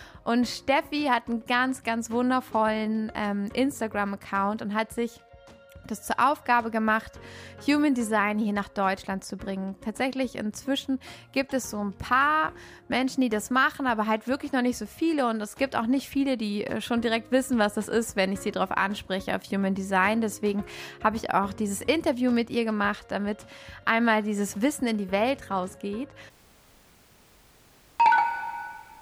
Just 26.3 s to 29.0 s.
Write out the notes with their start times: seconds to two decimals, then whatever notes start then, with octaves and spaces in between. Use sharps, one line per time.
28.00 A#5
28.06 A5
28.12 F#6
28.18 G#5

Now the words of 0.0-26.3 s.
Und Steffi hat einen ganz, ganz wundervollen ähm, Instagram-Account und hat sich das zur Aufgabe gemacht, Human Design hier nach Deutschland zu bringen. Tatsächlich inzwischen gibt es so ein paar Menschen, die das machen, aber halt wirklich noch nicht so viele und es gibt auch nicht viele, die äh, schon direkt wissen, was das ist, wenn ich sie darauf anspreche auf Human Design. Deswegen habe ich auch dieses Interview mit ihr gemacht, damit einmal dieses Wissen in die Welt rausgeht.